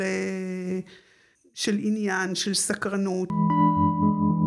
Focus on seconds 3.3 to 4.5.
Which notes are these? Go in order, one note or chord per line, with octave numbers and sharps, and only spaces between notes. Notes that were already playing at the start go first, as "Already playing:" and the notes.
Already playing: E3 G#3 B5
D4 B5
F#2
G#3
E3